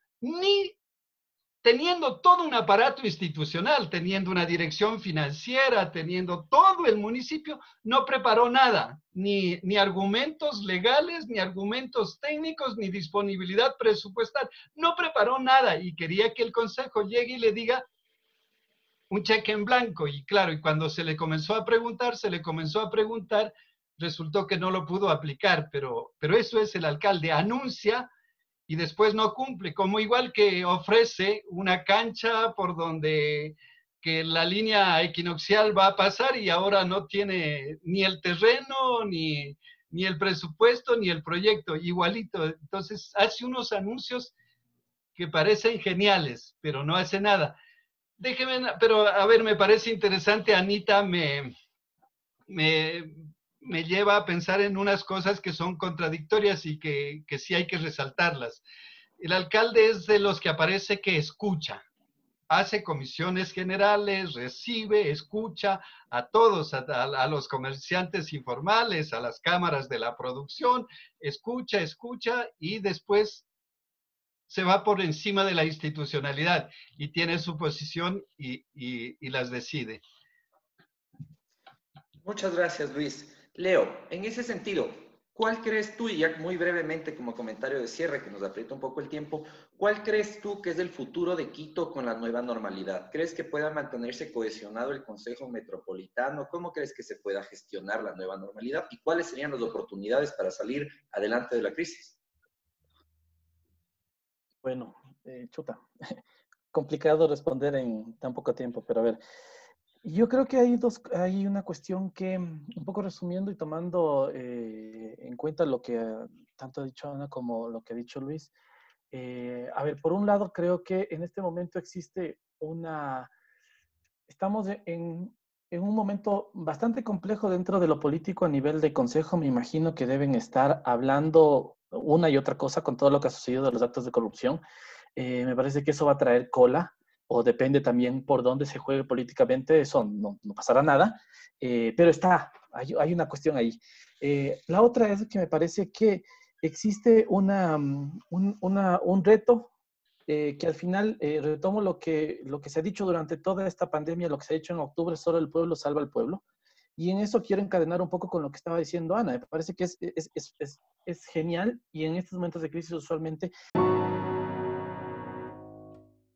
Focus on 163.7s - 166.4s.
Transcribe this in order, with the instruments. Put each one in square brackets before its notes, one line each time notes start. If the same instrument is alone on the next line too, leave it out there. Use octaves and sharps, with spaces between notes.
[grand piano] G#1 F#4 C#6 [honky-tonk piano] F#2 B2 A5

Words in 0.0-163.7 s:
ni teniendo todo un aparato institucional, teniendo una dirección financiera, teniendo todo el municipio, no preparó nada, ni, ni argumentos legales, ni argumentos técnicos, ni disponibilidad presupuestal. No preparó nada y quería que el consejo llegue y le diga, un cheque en blanco. Y claro, y cuando se le comenzó a preguntar, se le comenzó a preguntar, resultó que no lo pudo aplicar, pero, pero eso es el alcalde, anuncia y después no cumple, como igual que ofrece una cancha por donde que la línea equinoccial va a pasar y ahora no tiene ni el terreno, ni, ni el presupuesto, ni el proyecto, igualito. Entonces hace unos anuncios que parecen geniales, pero no hace nada. Déjeme, pero a ver, me parece interesante, Anita me, me, lleva a pensar en unas cosas que son contradictorias y que, que sí hay que resaltarlas. El alcalde es de los que aparece que escucha, hace comisiones generales, recibe, escucha a todos, a, a, los comerciantes informales, a las cámaras de la producción, escucha, escucha y después se va por encima de la institucionalidad y tiene su posición y, y, las decide. Muchas gracias, Luis. Leo, en ese sentido, ¿cuál crees tú, y ya muy brevemente como comentario de cierre, que nos aprieta un poco el tiempo, ¿cuál crees tú que es el futuro de Quito con la nueva normalidad? ¿Crees que pueda mantenerse cohesionado el Consejo Metropolitano? ¿Cómo crees que se pueda gestionar la nueva normalidad? ¿Y cuáles serían las oportunidades para salir adelante de la crisis? Bueno, eh, chuta, complicado responder en tan poco tiempo, pero a ver, yo creo que hay, dos, hay una cuestión que, mm, un poco resumiendo y tomando eh, en cuenta lo que tanto ha dicho Ana como lo que ha dicho Luis, eh, a ver, por un lado creo que en este momento existe una, estamos en, en un momento bastante complejo dentro de lo político a nivel de consejo, me imagino que deben estar hablando una y otra cosa con todo lo que ha sucedido de los actos de corrupción. Eh, me parece que eso va a traer cola, o depende también por dónde se juegue políticamente, eso no, no pasará nada, eh, pero está, hay, hay, una cuestión ahí. Eh, la otra es que me parece que existe una, mm, un, una, un reto que al final retomo lo que, lo que se ha dicho durante toda esta pandemia, lo que se ha dicho en octubre, solo el pueblo salva al pueblo. Y en eso quiero encadenar un poco con lo que estaba diciendo Ana. Me parece que es, es, es, es genial y en estos momentos de crisis usualmente